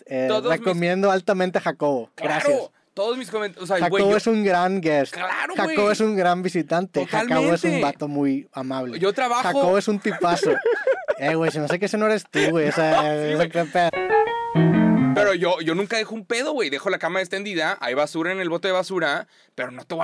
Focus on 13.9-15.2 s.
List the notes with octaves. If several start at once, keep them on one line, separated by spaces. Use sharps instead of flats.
F#4 C#5
A4 G#5
A#4
E3 D#4 F#4
F3 A3 D#4
C#3 C4